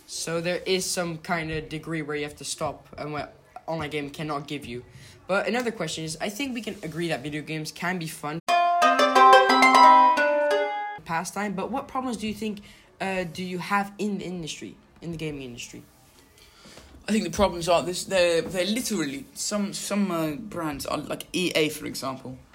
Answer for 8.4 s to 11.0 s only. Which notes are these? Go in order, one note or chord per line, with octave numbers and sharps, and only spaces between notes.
F4
C4 D#5
D5
G4 C5
C5
C4 B5
C6
B5
D#4
D4
G#4